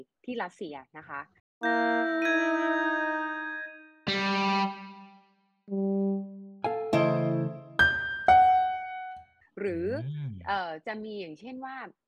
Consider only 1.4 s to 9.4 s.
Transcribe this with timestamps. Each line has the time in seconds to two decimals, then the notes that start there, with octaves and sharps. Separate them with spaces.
1.63 A#3 E4 G6 A#6
2.22 D#4 G#6 D#7
4.08 G3
5.69 G3
6.64 A4 F5 G#5
6.93 C#3 E3 A3 E4 C5 D#5
7.79 G6
8.28 F#5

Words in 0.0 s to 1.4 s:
ที่รัสเซียนะคะ